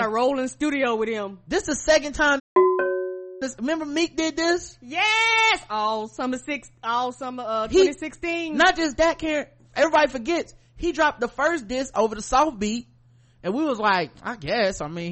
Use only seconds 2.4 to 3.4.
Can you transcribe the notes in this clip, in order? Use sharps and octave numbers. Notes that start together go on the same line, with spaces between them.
F#4
C#5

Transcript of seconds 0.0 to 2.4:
got a rolling studio with him. This is the second time